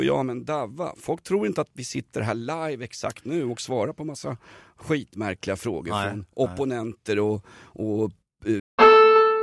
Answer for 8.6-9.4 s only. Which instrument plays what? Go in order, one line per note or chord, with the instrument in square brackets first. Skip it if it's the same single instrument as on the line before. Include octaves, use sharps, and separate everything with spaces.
[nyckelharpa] A4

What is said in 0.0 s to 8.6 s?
jag men Davva. Folk tror inte att vi sitter här live exakt nu och svarar på massa skitmärkliga frågor Nej, från nej. opponenter och, och